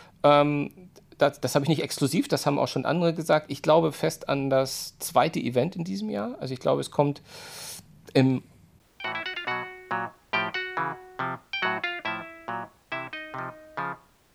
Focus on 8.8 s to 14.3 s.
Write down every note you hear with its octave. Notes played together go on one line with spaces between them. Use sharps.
G5
A2 E3 F#4 F#5
E4 E5
F#4 F#5
F4 F5
B2 F#3 F#4 F#5
A#2 F#3
A2 F3 G4 G5
F#4 F#5
C#3 E3
C3 F3
G5
A2 F#3 F#4 F#5
F4 F5
A2 F3 E4 E5
A#2 F#3
C3 E3 E4 E5
D#4 D#5
C3 F3
C#3 F3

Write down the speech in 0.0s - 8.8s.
ähm, das, das habe ich nicht exklusiv, das haben auch schon andere gesagt. Ich glaube fest an das zweite Event in diesem Jahr. Also ich glaube, es kommt im